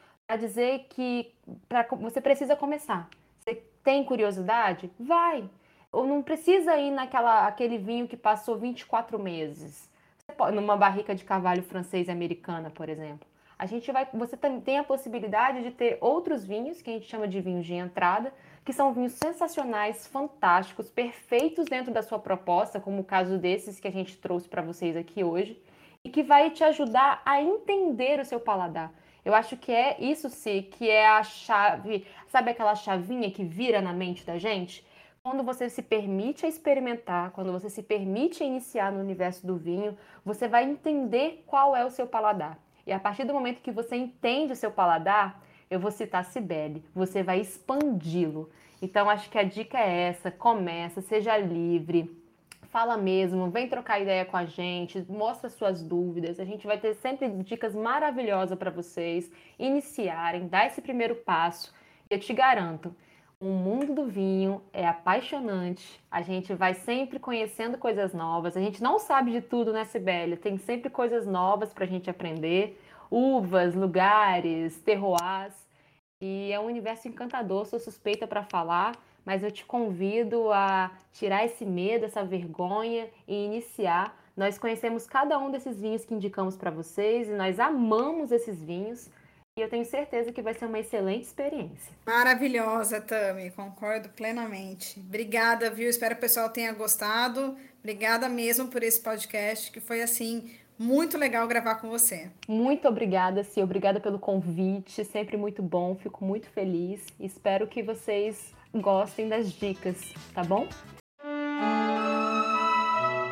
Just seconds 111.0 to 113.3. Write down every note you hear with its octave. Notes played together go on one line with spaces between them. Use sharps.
D4
A3 G#4
E6
B5
B2 E5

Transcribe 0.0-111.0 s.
Para dizer que pra, você precisa começar. Você tem curiosidade? Vai! Ou não precisa ir naquela aquele vinho que passou 24 meses. Você pode, numa barrica de carvalho francês e americana, por exemplo. A gente vai, você tem a possibilidade de ter outros vinhos que a gente chama de vinhos de entrada, que são vinhos sensacionais, fantásticos, perfeitos dentro da sua proposta, como o caso desses que a gente trouxe para vocês aqui hoje, e que vai te ajudar a entender o seu paladar. Eu acho que é isso sim, que é a chave, sabe aquela chavinha que vira na mente da gente? Quando você se permite experimentar, quando você se permite iniciar no universo do vinho, você vai entender qual é o seu paladar. E a partir do momento que você entende o seu paladar, eu vou citar Cibele, você vai expandi-lo. Então acho que a dica é essa, começa, seja livre, fala mesmo, vem trocar ideia com a gente, mostra suas dúvidas. A gente vai ter sempre dicas maravilhosas para vocês iniciarem, dar esse primeiro passo. Eu te garanto, o mundo do vinho é apaixonante. A gente vai sempre conhecendo coisas novas. A gente não sabe de tudo, né, Sibeli? Tem sempre coisas novas para a gente aprender. Uvas, lugares, terroirs. E é um universo encantador. Sou suspeita para falar mas eu te convido a tirar esse medo, essa vergonha e iniciar. Nós conhecemos cada um desses vinhos que indicamos para vocês e nós amamos esses vinhos. E eu tenho certeza que vai ser uma excelente experiência. Maravilhosa, Tami, concordo plenamente. Obrigada, viu? Espero que o pessoal tenha gostado. Obrigada mesmo por esse podcast, que foi assim muito legal gravar com você. Muito obrigada, Cia. Obrigada pelo convite. Sempre muito bom. Fico muito feliz. Espero que vocês gostem das dicas, tá bom?